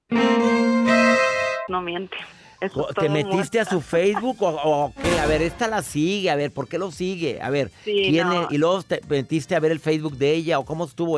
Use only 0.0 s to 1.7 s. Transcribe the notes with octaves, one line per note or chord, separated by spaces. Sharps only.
A3 A#3 C4 A#4
C5
C5 D#5 E5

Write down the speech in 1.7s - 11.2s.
no mienten. ¿Te metiste a su Facebook o, qué? A ver, esta la sigue, a ver, ¿por qué lo sigue? A ver, ¿quién y luego te metiste a ver el Facebook de ella o cómo estuvo